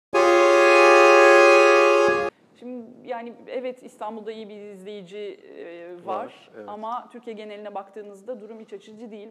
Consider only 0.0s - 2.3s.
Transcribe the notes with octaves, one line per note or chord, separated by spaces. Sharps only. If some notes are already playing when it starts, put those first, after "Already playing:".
F4 G4 G#4 C#5 G#5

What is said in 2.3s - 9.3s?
Şimdi yani evet İstanbul'da iyi bir izleyici e, var, Var, evet. ama Türkiye geneline baktığınızda durum iç açıcı değil.